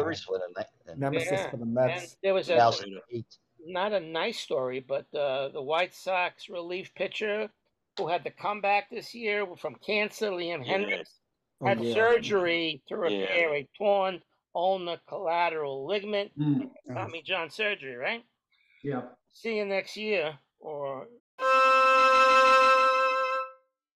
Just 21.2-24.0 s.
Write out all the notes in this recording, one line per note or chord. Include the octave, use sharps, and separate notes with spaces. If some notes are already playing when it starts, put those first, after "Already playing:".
C5 E6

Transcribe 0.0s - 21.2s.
Series winner. in- in Nemesis Yeah. for the And Mets. there was a not a nice story, but uh, the White Sox relief pitcher who had the comeback this year from cancer, Liam Yeah. Hendriks, Oh, had yeah. surgery to Yeah. repair a torn ulnar collateral ligament. Mm, Tommy John surgery, right? yeah. See you next year or